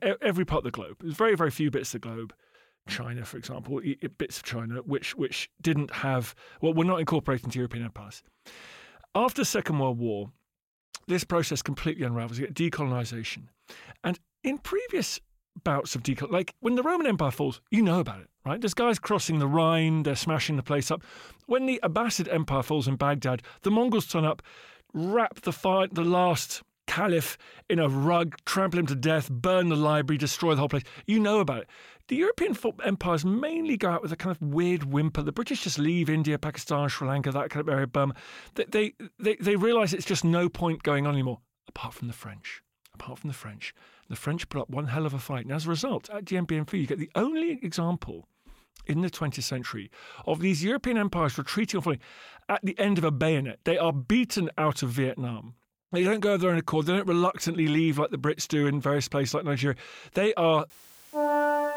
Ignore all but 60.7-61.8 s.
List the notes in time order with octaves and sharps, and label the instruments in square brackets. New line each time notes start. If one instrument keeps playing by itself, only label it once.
[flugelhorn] D4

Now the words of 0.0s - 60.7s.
every part of the globe. There's very, very few bits of the globe. China, for example, bits of China which which didn't have well, were not incorporated into European empires. After Second World War, this process completely unravels. You get decolonization, and in previous bouts of decol, like when the Roman Empire falls, you know about it, right? There's guys crossing the Rhine, they're smashing the place up. When the Abbasid Empire falls in Baghdad, the Mongols turn up, wrap the fi- the last caliph in a rug, trample him to death, burn the library, destroy the whole place. You know about it. The European empires mainly go out with a kind of weird whimper. The British just leave India, Pakistan, Sri Lanka, that kind of area, Burma. They they they, they realise it's just no point going on anymore, apart from the French. Apart from the French, the French put up one hell of a fight, and as a result, at Phu, you get the only example in the 20th century of these European empires retreating or falling at the end of a bayonet. They are beaten out of Vietnam. They don't go there in accord. They don't reluctantly leave like the Brits do in various places like Nigeria. They are